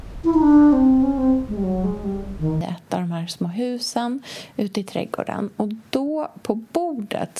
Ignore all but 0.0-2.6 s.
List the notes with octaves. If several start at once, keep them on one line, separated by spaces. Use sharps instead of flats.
E4
D#4
D4
C4
C#4
C4
G#3
G3
F#3
G#3
G3
D#3